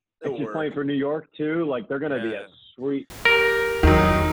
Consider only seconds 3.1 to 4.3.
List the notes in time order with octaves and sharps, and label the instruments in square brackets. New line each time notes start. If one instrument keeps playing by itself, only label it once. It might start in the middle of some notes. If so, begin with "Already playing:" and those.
[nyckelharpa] G4 [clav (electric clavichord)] A#4
[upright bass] E2 [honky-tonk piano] D#3 F#3 [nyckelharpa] D#4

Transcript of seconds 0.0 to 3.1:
and she's work. playing for New York too. Like they're gonna be a sweet.